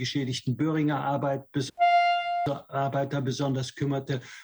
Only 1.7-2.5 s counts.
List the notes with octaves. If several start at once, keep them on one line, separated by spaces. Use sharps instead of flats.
F5